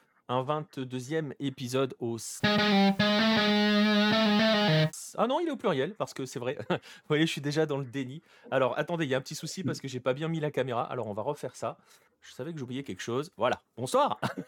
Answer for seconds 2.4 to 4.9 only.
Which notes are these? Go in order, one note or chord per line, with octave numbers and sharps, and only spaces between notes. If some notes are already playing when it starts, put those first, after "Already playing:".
G#3
G#3
G3
G#3
A3
G#3
A3
G#3
A3
G#3
D#3